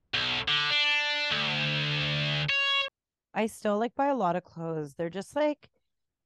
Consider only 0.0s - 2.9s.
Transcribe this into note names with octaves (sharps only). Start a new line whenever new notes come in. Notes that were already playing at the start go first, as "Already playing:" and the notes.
B1
D3
D4
D2
C#5